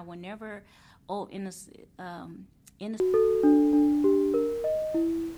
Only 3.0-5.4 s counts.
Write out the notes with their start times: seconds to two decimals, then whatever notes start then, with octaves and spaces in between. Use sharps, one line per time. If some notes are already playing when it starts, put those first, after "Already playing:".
Already playing: F#4
3.14 A4
3.43 D4
3.73 D4
4.04 G4
4.34 A#4
4.64 D#5
4.94 E4